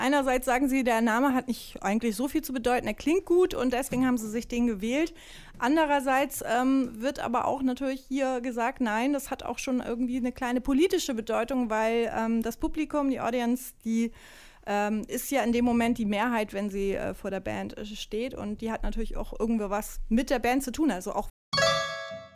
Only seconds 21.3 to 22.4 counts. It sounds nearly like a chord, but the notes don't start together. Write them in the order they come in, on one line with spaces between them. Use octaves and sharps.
C#6 C#5 E5 D6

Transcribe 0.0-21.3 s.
Einerseits sagen Sie, der Name hat nicht eigentlich so viel zu bedeuten, er klingt gut und deswegen haben Sie sich den gewählt. Andererseits ähm, wird aber auch natürlich hier gesagt, nein, das hat auch schon irgendwie eine kleine politische Bedeutung, weil ähm, das Publikum, die Audience, die ähm, ist ja in dem Moment die Mehrheit, wenn sie äh, vor der Band äh, steht und die hat natürlich auch irgendwie was mit der Band zu tun, also auch